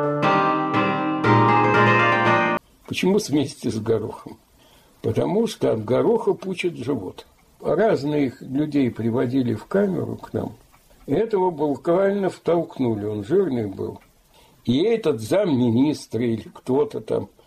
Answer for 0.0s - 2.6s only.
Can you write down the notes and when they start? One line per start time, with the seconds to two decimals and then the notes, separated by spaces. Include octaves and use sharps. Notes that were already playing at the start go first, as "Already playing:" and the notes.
Already playing: D3 D4
0.22 D#3 G3 C4 D#4 G4
0.74 D#3 G3 C4
1.24 A#2 G#3 D#4 G4 A#4
1.48 G#4 C5
1.64 C5
1.74 A#2 G#3 D#4 A#4 D5
1.86 C5 D#5
1.99 D5 F5
2.12 G5
2.25 F3 A#3 D4 D#5 G5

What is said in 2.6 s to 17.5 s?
Почему вместе с горохом? Потому что от гороха пучит живот. Разных людей приводили в камеру к нам. Этого буквально втолкнули, он жирный был. И этот замминистра или кто-то там,